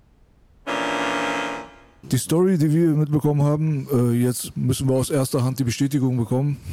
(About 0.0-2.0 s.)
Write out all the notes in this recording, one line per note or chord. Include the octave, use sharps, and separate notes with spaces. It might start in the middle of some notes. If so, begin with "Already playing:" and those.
A#2 D3 E3 F3 C#4 D4